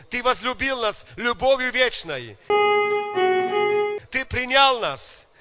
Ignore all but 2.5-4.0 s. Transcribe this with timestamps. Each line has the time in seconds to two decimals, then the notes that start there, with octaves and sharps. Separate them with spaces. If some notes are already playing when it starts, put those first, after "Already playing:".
Already playing: G#4
3.15 F#4
3.50 G#4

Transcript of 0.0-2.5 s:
Ты возлюбил нас любовью вечной.